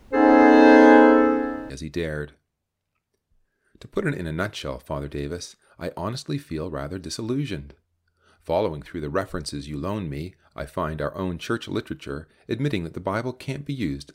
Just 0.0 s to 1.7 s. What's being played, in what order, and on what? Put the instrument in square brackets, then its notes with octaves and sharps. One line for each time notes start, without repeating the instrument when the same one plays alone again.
[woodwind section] B3 C#4 D#4 G#4 A4 C5